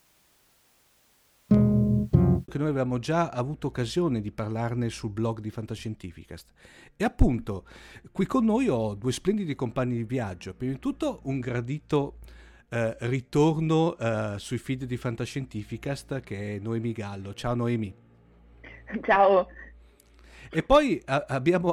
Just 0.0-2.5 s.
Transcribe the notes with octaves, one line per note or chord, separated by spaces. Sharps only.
D#1 E2 B2 G#3
C#2 F#2 C3 F3